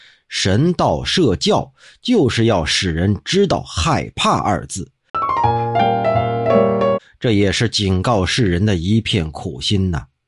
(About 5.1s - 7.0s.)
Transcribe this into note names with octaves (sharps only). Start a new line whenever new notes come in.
E6
C#6
C6
A#5
A#2 G#5
F5
G3 A#3 G5
E5
A#2 F5
E5
G3 A#3 C#5
C#5